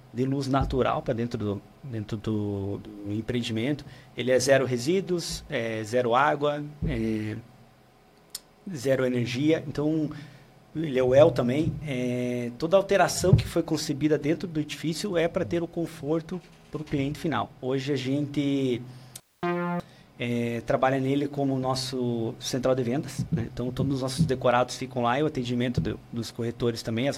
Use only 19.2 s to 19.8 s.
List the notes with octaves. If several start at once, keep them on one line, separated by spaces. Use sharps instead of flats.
F3